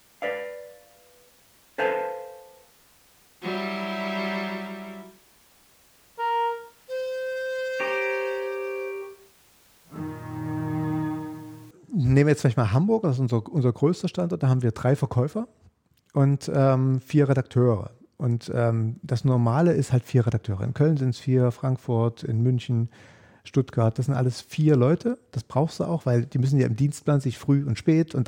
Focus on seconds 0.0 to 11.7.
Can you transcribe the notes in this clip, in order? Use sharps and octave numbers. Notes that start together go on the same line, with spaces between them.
B4 D5 F5
A4 B4 C5 F5 G#5 A5
F#3 G3 E4
A#4
C5
G4 A#4 C#5
F#2 A#2 D#3